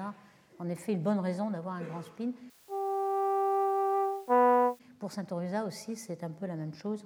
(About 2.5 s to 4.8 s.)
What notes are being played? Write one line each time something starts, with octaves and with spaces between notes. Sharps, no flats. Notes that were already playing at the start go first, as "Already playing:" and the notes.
G4
B3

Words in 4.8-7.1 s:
Pour Saint-Orusa aussi, c'est un peu la même chose.